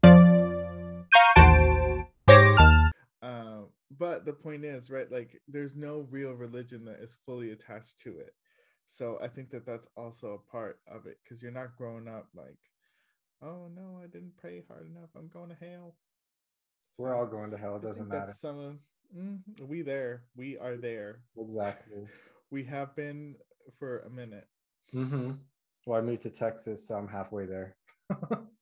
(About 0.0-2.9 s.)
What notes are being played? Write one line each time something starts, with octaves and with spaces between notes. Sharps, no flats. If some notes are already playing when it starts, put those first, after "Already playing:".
F2 F3 D5
F5 A#5 C#6 G6 D#7
A1 D#2 F#4 C5 A5 D7
G#2 G4 C5 C#5 D6 A#6
D#2 A5 F6